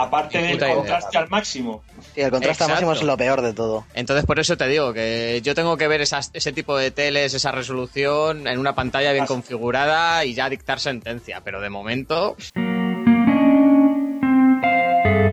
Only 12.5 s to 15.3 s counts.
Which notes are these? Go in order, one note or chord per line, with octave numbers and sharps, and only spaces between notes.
F#3 A#3
A#3
C#4 D4 D#5
C4
C5 F5
G2 G#4 A4 E5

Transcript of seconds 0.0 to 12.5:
Aparte del idea. contraste al máximo. Y el contraste Exacto. máximo es lo peor de todo. Entonces por eso te digo que yo tengo que ver esas- ese tipo de teles, esa resolución en una pantalla bien configurada y ya dictar sentencia, pero de momento,